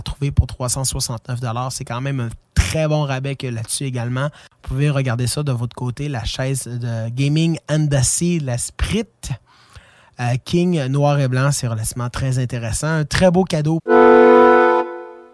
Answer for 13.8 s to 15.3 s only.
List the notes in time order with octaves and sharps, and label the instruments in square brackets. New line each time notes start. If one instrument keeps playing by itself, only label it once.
[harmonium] B3 F4 A4 B4